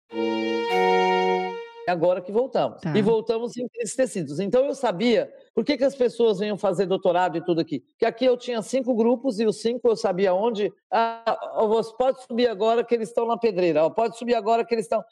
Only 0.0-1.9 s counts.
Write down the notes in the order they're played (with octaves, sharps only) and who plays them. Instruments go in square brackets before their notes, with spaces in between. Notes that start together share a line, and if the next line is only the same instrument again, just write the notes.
[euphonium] A2 [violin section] A#4
[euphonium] F#3 [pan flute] F#5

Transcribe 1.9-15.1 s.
E agora que voltamos. Tá. E voltamos entristecidos. Então eu sabia por que, que as pessoas vinham fazer doutorado e tudo aqui. Que aqui eu tinha cinco grupos e os cinco eu sabia onde. Ah, pode subir agora que eles estão na pedreira. pode subir agora que eles estão.